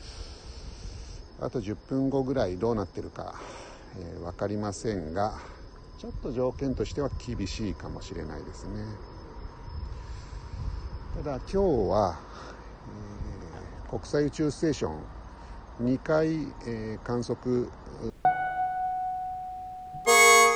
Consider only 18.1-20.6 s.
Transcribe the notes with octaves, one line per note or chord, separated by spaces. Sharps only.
F#5
A#3 G#4 C#6